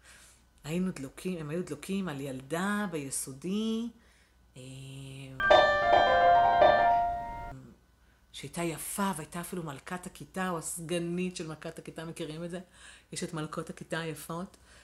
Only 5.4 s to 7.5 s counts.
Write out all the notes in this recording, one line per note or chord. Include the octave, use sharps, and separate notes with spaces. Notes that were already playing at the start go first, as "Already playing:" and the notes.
Already playing: D6 G6
D5 G5
F5
D5 G5
C5 F5
C5 F5
A#5
G5
F5
D5 G5
F5 A#5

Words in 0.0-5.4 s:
היינו דלוקים, הם היו דלוקים על ילדה ביסודי, אה,